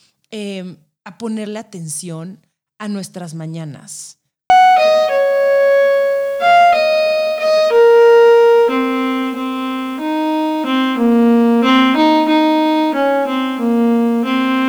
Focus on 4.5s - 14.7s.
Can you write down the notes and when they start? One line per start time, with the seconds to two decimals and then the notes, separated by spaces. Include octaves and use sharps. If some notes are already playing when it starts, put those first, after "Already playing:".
Already playing: F#5
4.78 D#5
5.11 C#5
6.41 F5
6.74 D#5
7.39 D#5
7.72 A#4
8.70 C4
9.35 C4
10.00 D#4
10.66 C4
10.98 A#3
11.64 C4
11.96 D#4
12.28 D#4
12.94 C#4
13.27 C4
13.59 A#3
14.25 C4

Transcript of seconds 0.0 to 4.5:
em, a ponerle atención a nuestras mañanas?